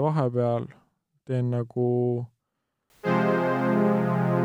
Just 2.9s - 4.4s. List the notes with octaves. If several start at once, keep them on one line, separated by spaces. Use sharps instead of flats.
C3 F3 G#3 C5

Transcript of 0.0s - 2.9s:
vahepeal teen nagu